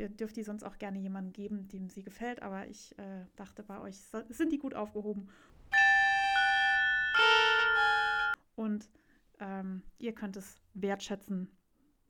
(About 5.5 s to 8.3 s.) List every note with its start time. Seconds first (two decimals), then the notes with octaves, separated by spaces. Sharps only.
5.74 G5 A6 E7
6.36 F#6
7.15 A4 A#4 F6
7.77 G#5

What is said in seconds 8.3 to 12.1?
und ähm, ihr könnt es wertschätzen